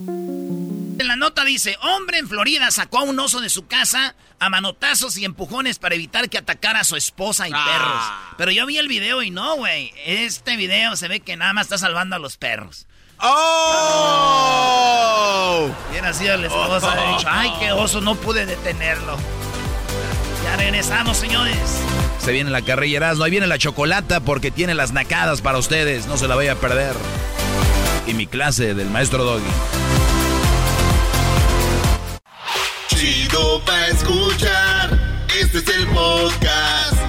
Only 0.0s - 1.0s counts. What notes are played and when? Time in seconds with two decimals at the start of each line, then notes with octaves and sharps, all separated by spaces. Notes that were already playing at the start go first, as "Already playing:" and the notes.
Already playing: F#3
0.08 F4
0.28 C#4
0.50 F3
0.70 G#3